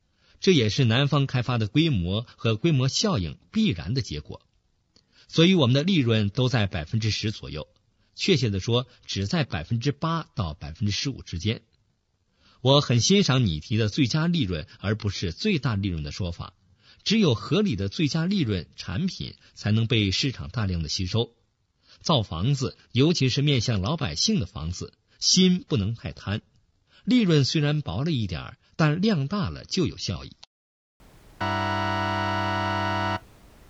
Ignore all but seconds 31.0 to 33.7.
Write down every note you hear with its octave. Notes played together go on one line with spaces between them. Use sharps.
G2 E4 F#5 A#5